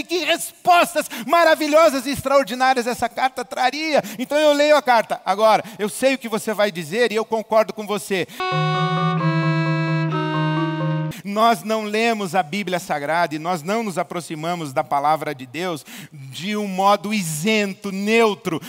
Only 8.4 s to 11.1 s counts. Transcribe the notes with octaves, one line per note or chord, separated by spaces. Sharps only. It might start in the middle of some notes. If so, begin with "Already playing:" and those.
Already playing: F#4
D#3
E3
E3
D#3 E4
D#3
D#3
D#3
D#4 F#4
D#3
E4
D#3